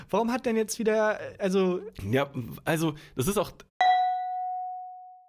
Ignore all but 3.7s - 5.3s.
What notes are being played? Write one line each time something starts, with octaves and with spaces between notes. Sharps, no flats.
F#5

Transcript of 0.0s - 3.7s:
Warum hat denn jetzt wieder, also, Ja, also das ist auch,